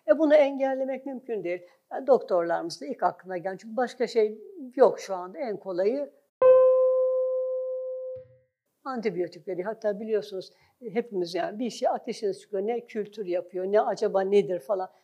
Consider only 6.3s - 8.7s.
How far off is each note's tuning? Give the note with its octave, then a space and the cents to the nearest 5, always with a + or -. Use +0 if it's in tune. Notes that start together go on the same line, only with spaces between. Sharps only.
C5 -25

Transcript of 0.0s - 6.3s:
E bunu engellemek mümkün değil. Yani doktorlarımız da ilk aklına gelen çünkü başka şey yok şu anda en kolayı